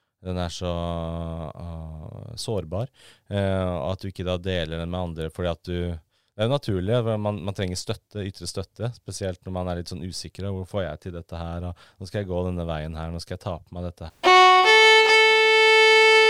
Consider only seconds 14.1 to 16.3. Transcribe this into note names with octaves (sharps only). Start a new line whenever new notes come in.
F#4
A4
A4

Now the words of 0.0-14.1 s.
den er så uh, sårbar, uh, at du ikke da deler den med andre fordi at du det er jo naturlig. at Man, man trenger støtte, ytre støtte, spesielt når man er litt sånn usikker. Hvor får jeg til dette her? og Nå skal jeg gå denne veien her, nå skal jeg ta på meg dette